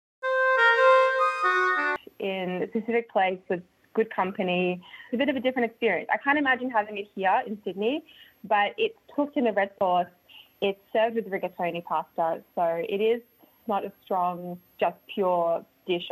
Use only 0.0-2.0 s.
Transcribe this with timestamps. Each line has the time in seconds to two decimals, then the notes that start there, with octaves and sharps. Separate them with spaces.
0.23 C5
0.58 A#4
0.77 C5
1.20 D#6
1.44 F#4
1.77 D4